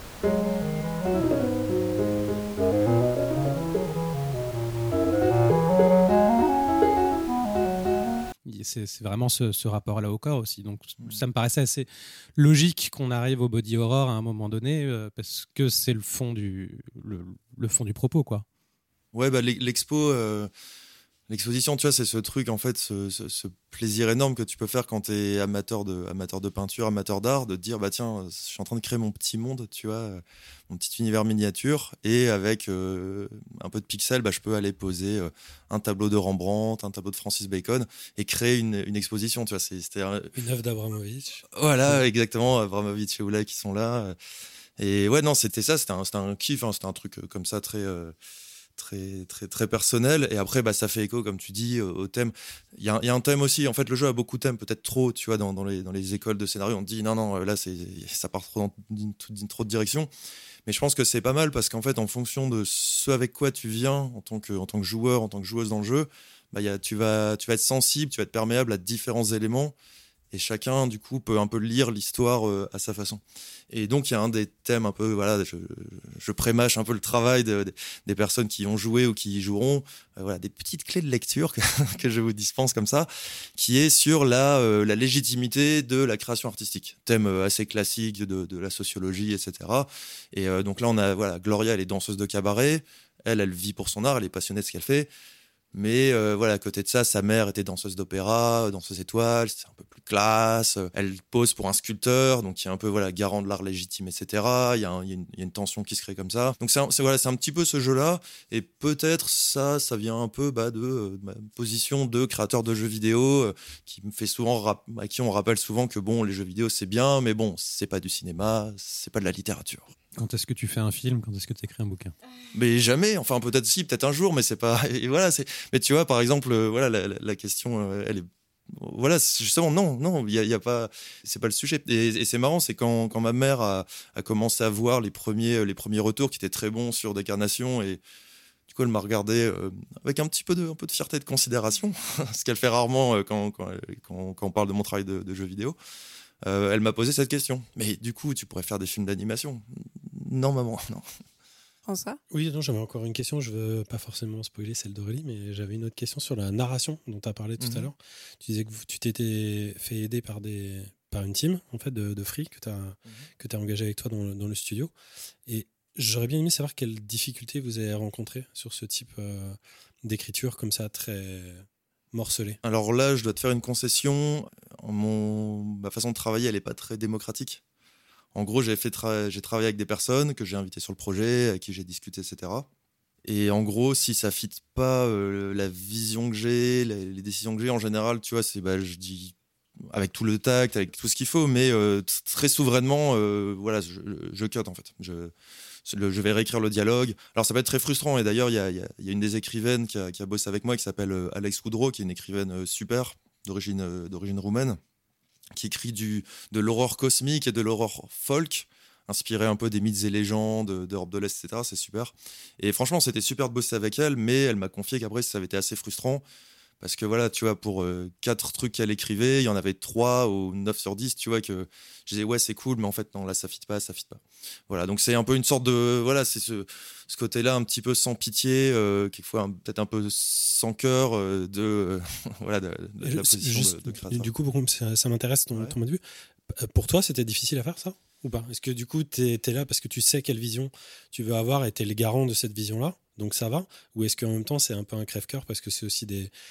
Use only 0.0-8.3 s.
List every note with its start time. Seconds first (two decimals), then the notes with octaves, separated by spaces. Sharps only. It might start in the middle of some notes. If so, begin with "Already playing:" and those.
0.23 F#3 G#3
0.43 F#3
0.62 D#3
0.82 E3
1.01 F#3 F#4
1.14 E4
1.21 B2 D#4
1.31 C#4
1.40 G#2 B3
1.69 F#3
1.98 G#3
2.28 G#3
2.57 F#2 G#3
2.72 G#2
2.87 A#2 B3
3.02 B2
3.16 B2 C#4
3.30 D#4
3.35 C#3
3.45 C#4
3.55 E3
3.60 E4
3.74 F#3 G#4
3.86 D#3
3.94 E3
4.14 C#3
4.33 B2
4.53 A#2
4.72 A#2
4.92 F#2 E4
5.05 F#2
5.11 G#2
5.21 F#4
5.31 A#2
5.50 E3 G#4
5.69 F#3
5.79 G#4
5.89 F#3
6.09 G#3 F#4
6.29 A#3
6.38 D#4 F#4
6.48 C#4
6.68 E4
6.82 G#4
6.96 F#4
7.11 E4
7.26 B3
7.45 G#3
7.55 F#4
7.65 F#3
7.85 G#3 F#4
8.04 A#3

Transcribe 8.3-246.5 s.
c'est vraiment ce, ce rapport-là au corps aussi. Donc, ça me paraissait assez logique qu'on arrive au body horror à un moment donné, euh, parce que c'est le fond du le, le fond du propos, quoi. Ouais, bah, l'e- l'expo, euh, l'exposition, tu vois, c'est ce truc, en fait, ce, ce, ce plaisir énorme que tu peux faire quand t'es amateur de, amateur de peinture, amateur d'art, de te dire, bah tiens, je suis en train de créer mon petit monde, tu vois, mon petit univers miniature, et avec euh, un peu de pixels, bah, je peux aller poser euh, un tableau de Rembrandt, un tableau de Francis Bacon, et créer une, une exposition, tu vois, c'était Une œuvre d'Abramovich. voilà, exactement, Abramovich et Oula qui sont là. Et ouais, non, c'était ça, c'était un, un kiff, hein, c'était un truc euh, comme ça très, euh, très, très, très personnel. Et après, bah, ça fait écho, comme tu dis, au, thème. Il y a, un- thème aussi. En fait, le jeu a beaucoup de thèmes, peut-être trop, tu vois, dans, dans, les, écoles de scénario. On dit, non, non, là, c'est, ça part trop dans d'une- trop de direction. Mais je pense que c'est pas mal parce qu'en fait, en fonction de ce avec quoi tu viens en tant que, en tant que joueur, en tant que joueuse dans le jeu, bah, y a, tu vas, tu vas être sensible, tu vas être perméable à différents éléments. Et chacun, du coup, peut un peu lire l'histoire euh, à sa façon. Et donc, il y a un des thèmes un peu, voilà, je, je prémâche un peu le travail de- de- des personnes qui ont joué ou qui y joueront. Euh, voilà, des petites clés de lecture que, je vous dispense comme ça, qui est sur la, euh, la légitimité de la création artistique. Thème assez classique de, de la sociologie, etc. Et donc là, on a, voilà, Gloria, elle est danseuse de cabaret. Elle, elle vit pour son art, elle est passionnée de ce qu'elle fait. Mais euh, voilà, à côté de ça, sa mère était danseuse d'opéra, danseuse étoile, c'est un peu plus classe. Elle pose pour un sculpteur, donc il y a un peu voilà garant de l'art légitime, etc. Il y, a une, tension qui se crée comme ça. Donc c'est voilà, c'est un petit peu ce jeu-là, et peut-être ça, ça vient un peu bah, de, euh, ma position de créateur de jeux vidéo, euh, qui me fait souvent, à qui on rappelle souvent que bon, les jeux vidéo c'est bien, mais bon, c'est pas du cinéma, c'est pas de la littérature. Quand est-ce que tu fais un film Quand est-ce que tu écris un bouquin Mais jamais, enfin peut-être si, peut-être un jour, mais c'est pas. Et voilà, c'est. Mais tu vois, par exemple, euh, voilà, la, question, euh, elle est. Voilà, justement, non, non, il y a, pas, c'est pas le sujet. Et, c'est marrant, c'est quand, ma mère a, commencé à voir les premiers, les premiers retours qui étaient très bons sur Décarnation et du coup, elle m'a regardé euh, avec un petit peu de, un peu de fierté et de considération, ce qu'elle fait rarement euh, quand, quand, quand, on parle de mon travail de, de jeu vidéo. Euh, elle m'a posé cette question. Mais du coup, tu pourrais faire des films d'animation Non, maman, non. François? Oui, non, j'avais encore une question. Je veux pas forcément spoiler celle d'Aurélie, mais j'avais une autre question sur la narration dont tu as parlé tout à Mhm. l'heure. Tu disais que vous- tu t'étais fait aider par des par une team en fait de, de free que tu as que as engagé avec toi dans le, dans le studio. Et j'aurais bien aimé savoir quelles difficultés vous avez rencontrées sur ce type euh, d'écriture comme ça très morcelée. Alors là, je dois te faire une concession. Mon, ma façon de travailler, elle est pas très démocratique. En gros, j'ai fait j'ai travaillé avec des personnes que j'ai invitées sur le projet, avec qui j'ai discuté, etc. Et en gros, si ça fit pas euh, la vision que j'ai, les, décisions que j'ai, en général, tu vois, c'est bah, je dis avec tout le tact, avec tout ce qu'il faut, mais euh, très souverainement, euh, voilà, je, je cut en fait. Je, vais réécrire le dialogue. Alors ça peut être très frustrant. Et d'ailleurs, il y a, une des écrivaines qui a, bossé avec moi qui s'appelle Alex Coudreau, qui est une écrivaine super d'origine d'origine roumaine, qui écrit du de l'horreur cosmique et de l'horreur folk, inspiré un peu des mythes et légendes d'Europe de l'Est, etc. C'est super. Et franchement, c'était super de bosser avec elle, mais elle m'a confié qu'après ça avait été assez frustrant Parce que voilà, tu vois, pour euh, quatre trucs qu'elle écrivait, il y en avait trois ou 9 sur 10, tu vois, que je disais, ouais, c'est cool, mais en fait, non, là, ça fit pas, ça fit pas. Voilà, donc c'est un peu une sorte de, voilà, c'est ce, ce côté-là un petit peu sans pitié, euh, quelquefois peut-être un peu sans cœur euh, de, euh, voilà, de, de la position de, de créateur. Du coup, ça, ça m'intéresse ton, Ouais. ton point de vue. Pour toi, c'était difficile à faire ça? Ou pas? Est-ce que du coup, tu es, là parce que tu sais quelle vision tu veux avoir et tu es le garant de cette vision-là? Donc ça va? Ou est-ce qu'en même temps c'est un peu un crève-cœur parce que c'est aussi des,